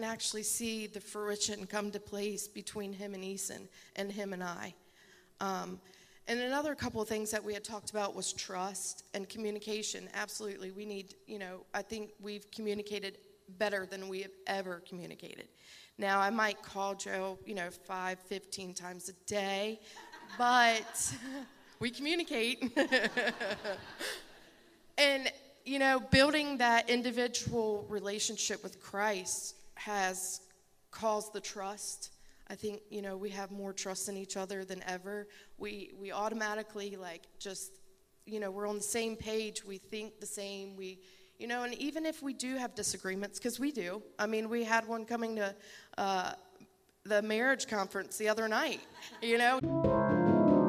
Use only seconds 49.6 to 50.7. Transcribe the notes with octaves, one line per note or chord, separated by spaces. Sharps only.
C#3 E4
G#3 E4 G#4 A#4 C5 C#5
F3 D4 F4 A#4
D#3 G#3 B3 D#4 E4
D4 F#4 C5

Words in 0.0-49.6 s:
actually see the fruition come to place between him and Eason and him and I. Um, and another couple of things that we had talked about was trust and communication. Absolutely. We need, you know, I think we've communicated better than we have ever communicated. Now, I might call Joe, you know, five, 15 times a day, but we communicate. and you know, building that individual relationship with Christ has caused the trust. I think, you know, we have more trust in each other than ever. We, we automatically, like, just, you know, we're on the same page. We think the same. We, you know, and even if we do have disagreements, because we do. I mean, we had one coming to uh, the marriage conference the other night, you know,